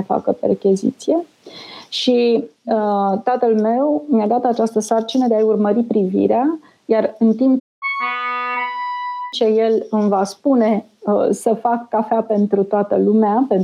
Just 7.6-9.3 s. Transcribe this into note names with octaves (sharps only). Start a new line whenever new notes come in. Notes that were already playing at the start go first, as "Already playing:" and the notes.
C#6
B3
B5